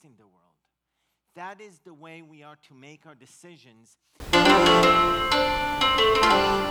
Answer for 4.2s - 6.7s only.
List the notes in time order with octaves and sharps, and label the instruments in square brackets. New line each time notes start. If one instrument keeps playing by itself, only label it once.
[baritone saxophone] F3 [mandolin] D4
[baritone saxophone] G3 [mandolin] D4
[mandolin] C4
[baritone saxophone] F3
[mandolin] A3
C4
D4
C4
A3
C4
[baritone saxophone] A3 [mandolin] F4
[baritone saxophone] G3 [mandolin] D4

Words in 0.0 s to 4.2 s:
in the world? That is the way we are to make our decisions